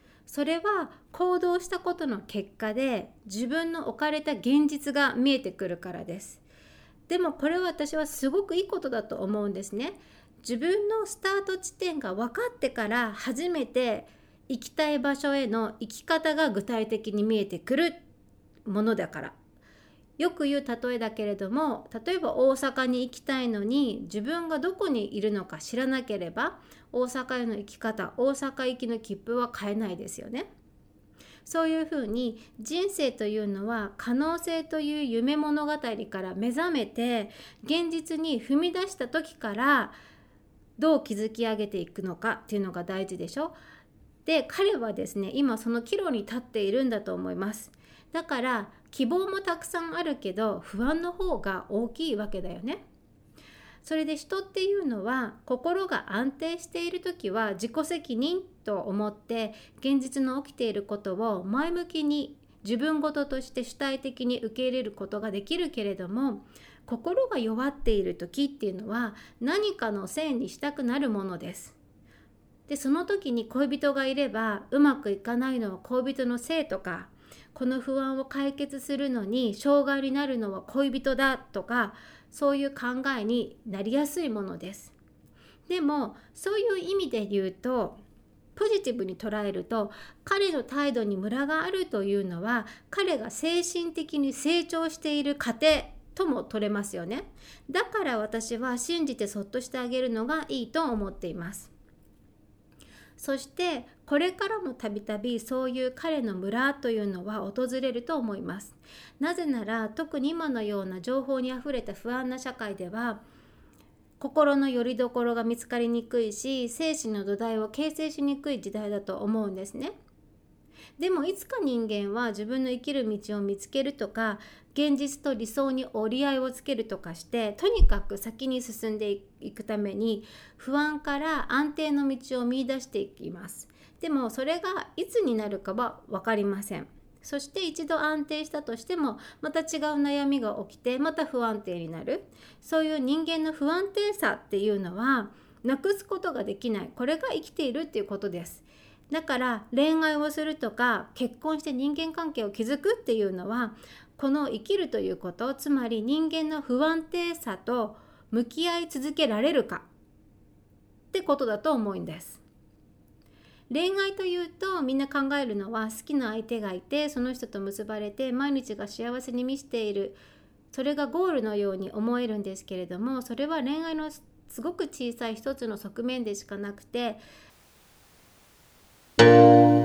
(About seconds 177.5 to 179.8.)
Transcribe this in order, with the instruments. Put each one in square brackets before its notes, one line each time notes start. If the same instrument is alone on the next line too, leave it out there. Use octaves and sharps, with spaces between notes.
[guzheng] A#2 [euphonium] D4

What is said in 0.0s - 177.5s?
それは行動したことの結果で自分の置かれた現実が見えてくるからです。でもこれは私はすごくいいことだと思うんですね。自分のスタート地点が分かってから初めて行きたい場所への生き方が具体的に見えてくるものだからよく言う例えだけれども例えば大阪に行きたいのに自分がどこにいるのか知らなければ大阪への行き方大阪行きの切符は買えないですよね。そういうふうに人生というのは可能性という夢物語から目覚めて現実に踏み出した時からどう築き上げていくのかっていうのが大事でしょ。で彼はですね今その岐路に立っているんだと思います。だから希望もたくさんあるけど不安の方が大きいわけだよね。それで人っていうのは心が安定している時は自己責任と思って現実の起きていることを前向きに自分事として主体的に受け入れることができるけれども心が弱っている時っていうのは何かのせいにしたくなるものです。でその時に恋人がいればうまくいかないのは恋人のせいとかこの不安を解決するのに障害になるのは恋人だとかそういう考えになりやすいものです。でもそういう意味で言うとポジティブに捉えると彼の態度にムラがあるというのは彼が精神的に成長している過程とも取れますよね。だから私は信じてそっとしてあげるのがいいと思っています。そしてこれからもたびたびそういう彼の村というのは訪れると思います。なぜなら特に今のような情報にあふれた不安な社会では心の拠り所が見つかりにくいし精神の土台を形成しにくい時代だと思うんですね。でもいつか人間は自分の生きる道を見つけるとか現実と理想に折り合いをつけるとかしてとにかく先に進んでいくために不安から安定の道を見いだしていきます。でもそれがいつになるかは分かりません。そして一度安定したとしてもまた違う悩みが起きてまた不安定になる。そういう人間の不安定さっていうのはなくすことができない。これが生きているっていうことです。だから恋愛をするとか結婚して人間関係を築くっていうのはこの生きるということつまり人間の不安定さと向き合い続けられるかってことだと思うんです。恋愛というとみんな考えるのは好きな相手がいてその人と結ばれて毎日が幸せに満ちているそれがゴールのように思えるんですけれどもそれは恋愛のすごく小さい一つの側面でしかなくて